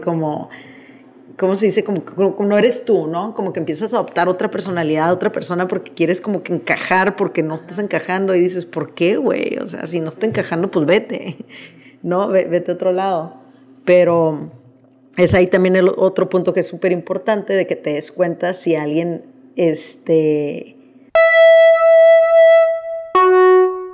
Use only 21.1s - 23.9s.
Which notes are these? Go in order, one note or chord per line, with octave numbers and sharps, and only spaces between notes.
E5
F#4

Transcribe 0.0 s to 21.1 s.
como, ¿cómo se dice? Como, como, no eres tú, ¿no? Como que empiezas a adoptar otra personalidad, otra persona porque quieres como que encajar, porque no estás encajando y dices, ¿por qué, güey? O sea, si no estoy encajando, pues vete, ¿no? Vete a otro lado. Pero es ahí también el otro punto que es súper importante de que te des cuenta si alguien este,